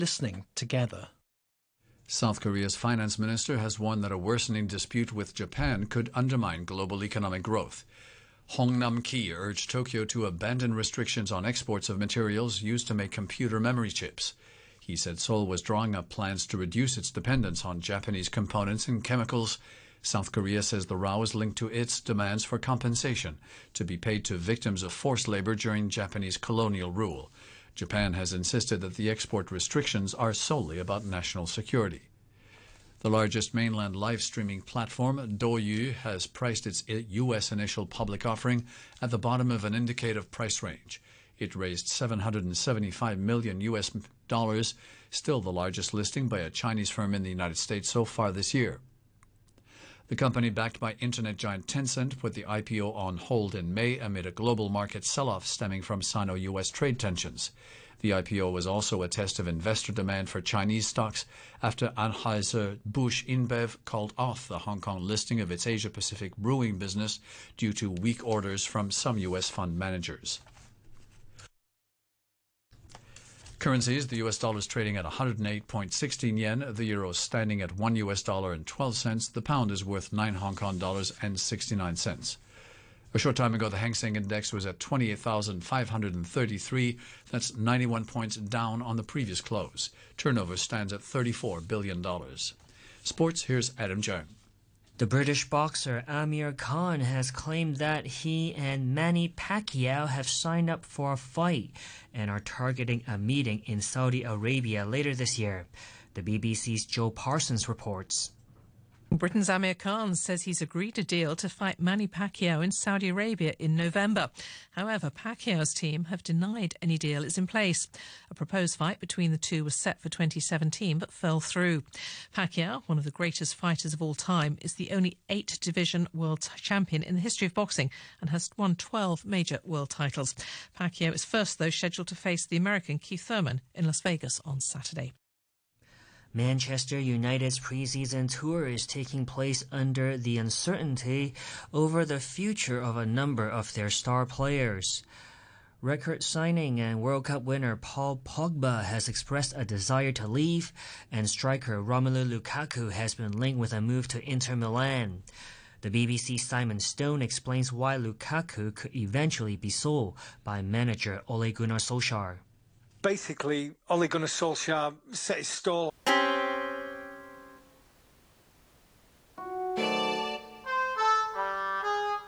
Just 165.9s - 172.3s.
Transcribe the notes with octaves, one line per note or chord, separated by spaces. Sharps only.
C4 C#4 G4
F#4
D#3 F#3 A3 C5 D5 A5
C5
A4
G3
G#4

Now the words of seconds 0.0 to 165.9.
listening together. South Korea's finance minister has warned that a worsening dispute with Japan could undermine global economic growth. Hong Nam-ki urged Tokyo to abandon restrictions on exports of materials used to make computer memory chips. He said Seoul was drawing up plans to reduce its dependence on Japanese components and chemicals. South Korea says the row is linked to its demands for compensation to be paid to victims of forced labor during Japanese colonial rule. Japan has insisted that the export restrictions are solely about national security. The largest mainland live streaming platform, Douyu, has priced its U.S. initial public offering at the bottom of an indicative price range. It raised 775 million US dollars, still the largest listing by a Chinese firm in the United States so far this year. The company, backed by internet giant Tencent, put the IPO on hold in May amid a global market sell-off stemming from Sino-US trade tensions. The IPO was also a test of investor demand for Chinese stocks after Anheuser-Busch InBev called off the Hong Kong listing of its Asia-Pacific brewing business due to weak orders from some US fund managers. Currencies, the US dollar is trading at 108.16 yen, the euro is standing at 1 US dollar and 12 cents, the pound is worth 9 Hong Kong dollars and 69 cents. A short time ago, the Hang Seng Index was at 28,533. That's 91 points down on the previous close. Turnover stands at $34 billion. Sports, here's Adam Jones. The British boxer Amir Khan has claimed that he and Manny Pacquiao have signed up for a fight and are targeting a meeting in Saudi Arabia later this year. The BBC's Joe Parsons reports. Britain's Amir Khan says he's agreed a deal to fight Manny Pacquiao in Saudi Arabia in November. However, Pacquiao's team have denied any deal is in place. A proposed fight between the two was set for 2017 but fell through. Pacquiao, one of the greatest fighters of all time, is the only eight division world champion in the history of boxing and has won 12 major world titles. Pacquiao is first, though, scheduled to face the American Keith Thurman in Las Vegas on Saturday. Manchester United's preseason tour is taking place under the uncertainty over the future of a number of their star players. Record signing and World Cup winner Paul Pogba has expressed a desire to leave, and striker Romelu Lukaku has been linked with a move to Inter Milan. The BBC's Simon Stone explains why Lukaku could eventually be sold by manager Ole Gunnar Solskjaer basically Ole Gunnar Solskjaer set his stall